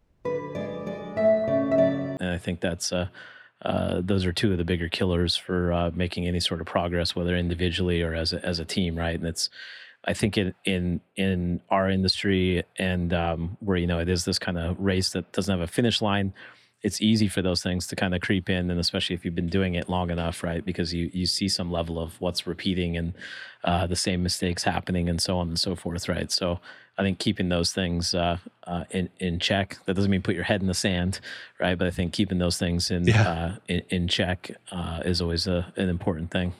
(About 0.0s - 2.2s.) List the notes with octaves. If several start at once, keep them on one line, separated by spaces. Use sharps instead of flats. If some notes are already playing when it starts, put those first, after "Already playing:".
D3 B4
G#3 D5
G#3 D5
A3 E5
C#3 D5
E5
F#3 D5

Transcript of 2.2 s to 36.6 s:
And I think that's uh, uh, those are two of the bigger killers for uh, making any sort of progress, whether individually or as a, as a team, right? And it's I think in in in our industry and um, where you know it is this kind of race that doesn't have a finish line. It's easy for those things to kind of creep in, and especially if you've been doing it long enough, right? Because you you see some level of what's repeating and uh, the same mistakes happening, and so on and so forth, right? So I think keeping those things uh, uh, in in check. That doesn't mean put your head in the sand, right? But I think keeping those things in Yeah. uh, in, in check uh, is always a, an important thing.